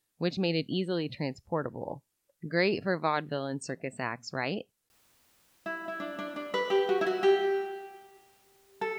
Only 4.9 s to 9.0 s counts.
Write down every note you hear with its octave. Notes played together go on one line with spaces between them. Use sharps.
E4
E4
D4
D4
D4
B4
G4
F#4
E4
F#4
G4
A4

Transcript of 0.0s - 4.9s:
which made it easily transportable. Great for vaudeville and circus acts, right?